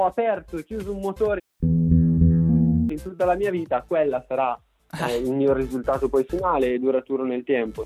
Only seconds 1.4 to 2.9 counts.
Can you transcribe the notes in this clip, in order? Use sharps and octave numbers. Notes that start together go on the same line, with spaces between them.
E2
E2
E2
A#3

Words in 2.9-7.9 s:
in tutta la mia vita, quella sarà eh, il mio risultato poi finale e duraturo nel tempo,